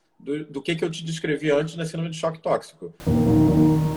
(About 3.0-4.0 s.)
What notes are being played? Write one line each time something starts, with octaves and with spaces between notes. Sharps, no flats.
D#2
D#3
D#3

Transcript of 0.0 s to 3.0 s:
do, do, que, que eu te descrevi antes na síndrome de choque tóxico.